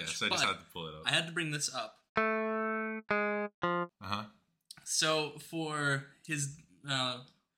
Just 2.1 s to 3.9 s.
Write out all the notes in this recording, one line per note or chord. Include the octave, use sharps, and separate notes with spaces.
A3
G#3
F3